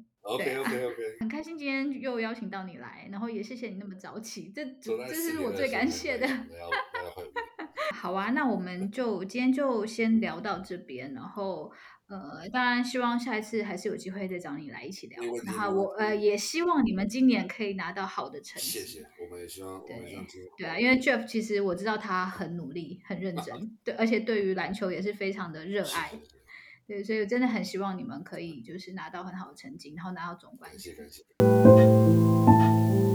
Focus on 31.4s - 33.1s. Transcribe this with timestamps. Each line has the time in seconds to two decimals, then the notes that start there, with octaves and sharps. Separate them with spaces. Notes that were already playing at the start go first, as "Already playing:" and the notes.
Already playing: A2 G3 B4
31.65 A2 C5
32.06 E3
32.47 A2 A5
32.89 G3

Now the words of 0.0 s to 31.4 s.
OK OK OK，很开心今天又邀请到你来，然后也谢谢你那么早起，这这是我最感谢的。好啊，那我们就今天就先聊到这边，然后呃，当然希望下一次还是有机会再找你来一起聊。然后我呃也希望你们今年可以拿到好的成绩。谢谢，我们也希望。对 对啊，因为 Jeff 其实我知道他很努力、很认真， 对，而且对于篮球也是非常的热爱。对，所以我真的很希望你们可以就是拿到很好的成绩，然后拿到总冠军谢谢谢。